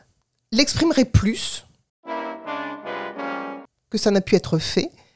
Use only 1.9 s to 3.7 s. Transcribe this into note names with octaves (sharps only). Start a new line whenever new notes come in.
G2 A#3 C#4 E4
C#3 G#3 D4
F#2 C3 G3 G#3 F4 B4
F3 G3 G#3 A#3 C#4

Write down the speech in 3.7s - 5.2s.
que ça n'a pu être fait,